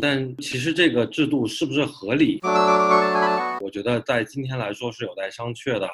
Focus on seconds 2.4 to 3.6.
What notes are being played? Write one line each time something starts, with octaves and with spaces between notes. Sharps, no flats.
F#3 A3 D4 D6
E6
D6
D6
C#6
A5
G#5
B5
A5
B3 F#4 C#6